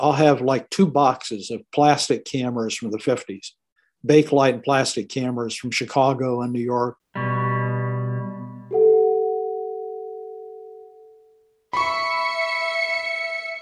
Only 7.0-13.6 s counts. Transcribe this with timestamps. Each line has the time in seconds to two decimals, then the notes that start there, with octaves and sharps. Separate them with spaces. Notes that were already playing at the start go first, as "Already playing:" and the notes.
7.15 B2 G3
8.71 G4 A4 F#5
11.73 E5 B5 C#6 C#7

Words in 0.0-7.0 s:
I'll have like two boxes of plastic cameras from the 50s, Bakelite and plastic cameras from Chicago and New York,